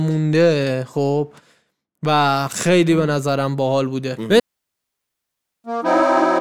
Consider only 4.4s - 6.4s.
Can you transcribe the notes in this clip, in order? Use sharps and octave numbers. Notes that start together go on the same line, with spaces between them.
A#3
F#3 C4 D#4 E4